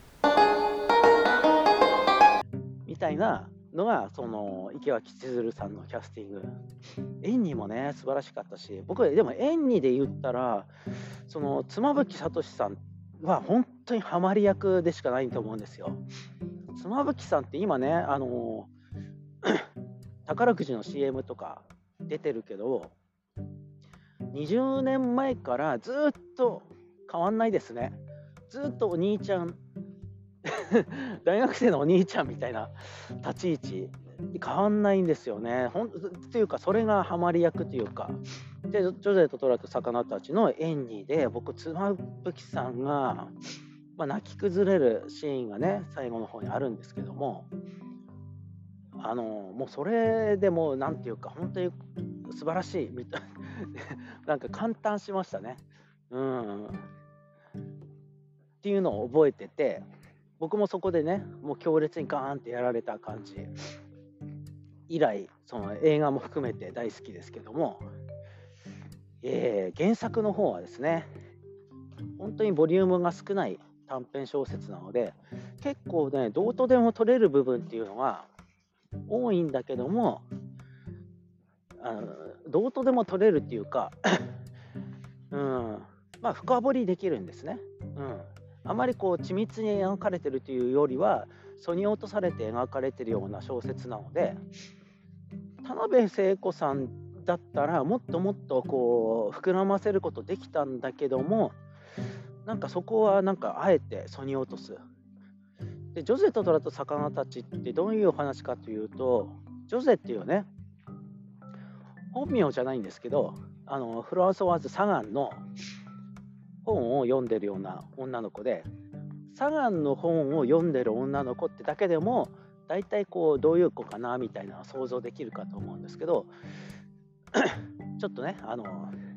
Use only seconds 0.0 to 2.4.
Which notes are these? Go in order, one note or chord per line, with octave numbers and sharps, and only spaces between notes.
D4
G#4
A#4
A#4
B3
D#4
G#4
C5
G4
G#5